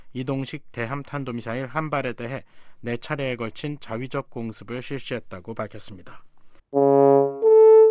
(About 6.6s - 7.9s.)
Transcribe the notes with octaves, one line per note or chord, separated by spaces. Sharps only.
C#3
A4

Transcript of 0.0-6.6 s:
이동식 대함 탄도 미사일 한 발에 대해 4차례에 걸친 자위적 공습을 실시했다고 밝혔습니다.